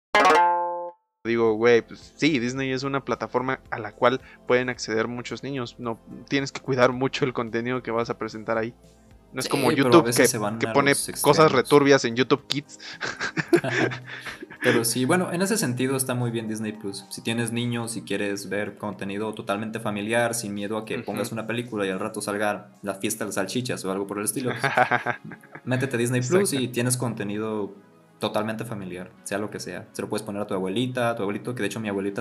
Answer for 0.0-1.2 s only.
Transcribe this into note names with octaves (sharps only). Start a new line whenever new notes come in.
G#3
C#3
F#3
D#3
F3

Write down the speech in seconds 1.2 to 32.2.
Digo, güey, pues sí, Disney es una plataforma a la cual pueden acceder muchos niños. No tienes que cuidar mucho el contenido que vas a presentar ahí. No es como YouTube que, que pone cosas returbias en YouTube Kids. Pero sí, bueno, en ese sentido está muy bien Disney Plus. Si tienes niños y quieres ver contenido totalmente familiar, sin miedo a que pongas una película y al rato salga la fiesta de salchichas o algo por el estilo, pues, métete a Disney Plus y tienes contenido totalmente familiar, sea lo que sea. Se lo puedes poner a tu abuelita, a tu abuelito, que de hecho mi abuelita